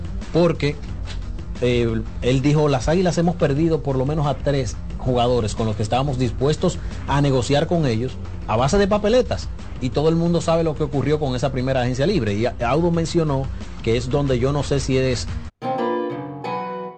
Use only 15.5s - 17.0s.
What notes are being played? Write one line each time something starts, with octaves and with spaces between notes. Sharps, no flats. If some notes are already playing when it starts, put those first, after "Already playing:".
D#3 F3 C4 C#4
A#3 D4 F4 B4
F#2 C#3
E2 E3 F#3 F#4 B4 G#5